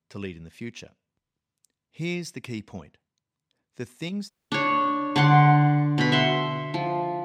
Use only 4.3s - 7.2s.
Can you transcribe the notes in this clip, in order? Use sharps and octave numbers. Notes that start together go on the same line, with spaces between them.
D4 C#5
D3 D5 F#5 C6
B2 B5
E5 F#5 C6
F3